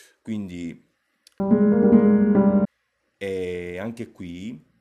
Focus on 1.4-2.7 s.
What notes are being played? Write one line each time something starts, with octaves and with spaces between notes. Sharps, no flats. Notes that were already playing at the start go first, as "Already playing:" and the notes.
Already playing: G3
G#3
A#3
G3
G#3
G3